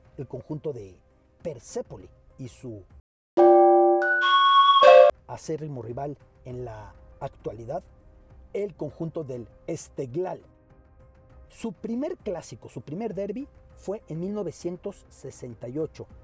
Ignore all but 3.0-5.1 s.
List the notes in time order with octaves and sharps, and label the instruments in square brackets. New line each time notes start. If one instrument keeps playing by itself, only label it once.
[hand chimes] F4 D5 G5
F#6
[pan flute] C#6
[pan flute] C5 [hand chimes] D5 F5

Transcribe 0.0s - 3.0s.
el conjunto de Persépolis y su